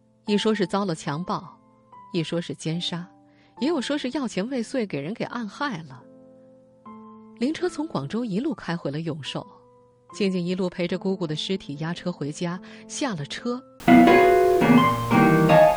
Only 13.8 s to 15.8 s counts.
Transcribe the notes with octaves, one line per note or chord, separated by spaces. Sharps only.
C2 F#2 B3 E4 F5
F4 F#4 G#4 B4 C#5 F5
E2 C#3 A#3 B3
A#2 C6
D#3 E3 G3 A#3 A#4
C#5 D#5 F5 G#5 A5